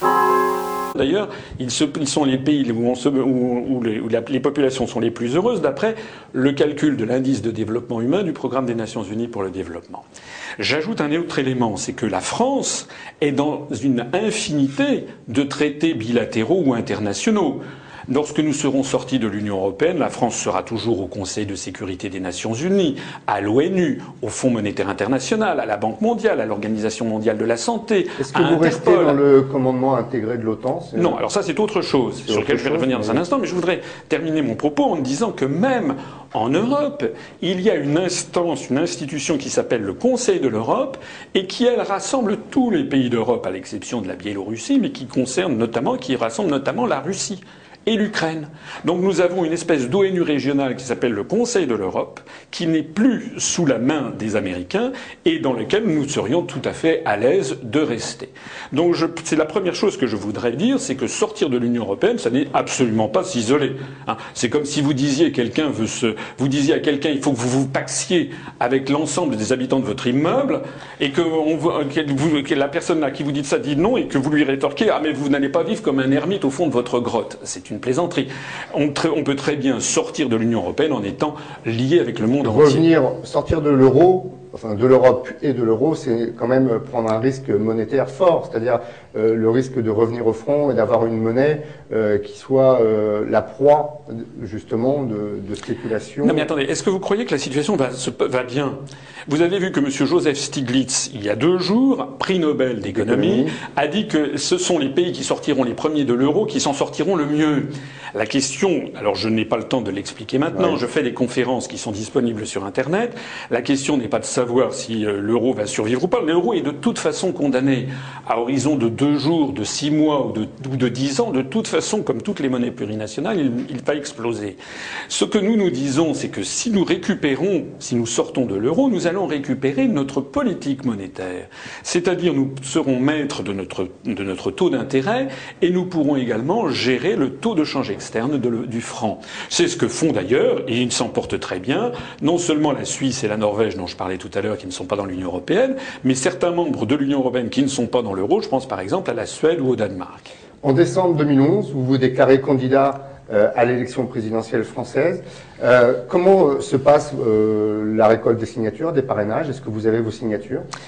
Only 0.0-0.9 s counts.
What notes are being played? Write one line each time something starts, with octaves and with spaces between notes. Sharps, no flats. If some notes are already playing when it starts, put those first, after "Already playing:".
F#3 C4 G#4 B5
C5
C5